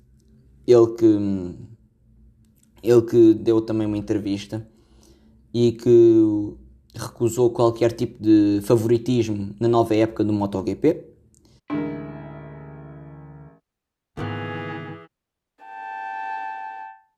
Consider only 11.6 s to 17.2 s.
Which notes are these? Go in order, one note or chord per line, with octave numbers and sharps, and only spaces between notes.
A1 D2 G#3 D4 E4 A#4
C#2 G#2 D#3 E3 A#3 B3 G#4
G5 A5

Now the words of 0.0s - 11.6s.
Ele que, ele que deu também uma entrevista e que recusou qualquer tipo de favoritismo na nova época do MotoGP.